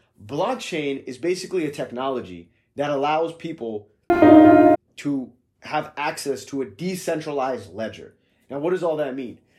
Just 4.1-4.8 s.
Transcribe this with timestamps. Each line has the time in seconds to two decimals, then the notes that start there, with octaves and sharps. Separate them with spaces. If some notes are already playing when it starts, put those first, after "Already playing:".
Already playing: F4
4.22 D#4
4.45 F4